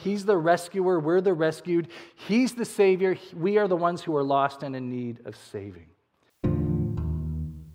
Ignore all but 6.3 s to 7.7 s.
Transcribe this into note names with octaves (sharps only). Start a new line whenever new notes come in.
E2 A2 D3 F3
D#2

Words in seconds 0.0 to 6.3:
He's the rescuer, we're the rescued. He's the savior, we are the ones who are lost and in need of saving.